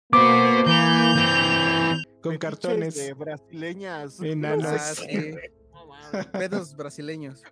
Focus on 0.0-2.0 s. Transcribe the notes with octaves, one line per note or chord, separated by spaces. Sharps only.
A#3 B3 F#4 C5 D6
E3 G6 F7
E3 C4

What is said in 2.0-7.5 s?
Con cartones. de brasileñas. Enanas. No Ah, sé. No mames, Pedos brasileños.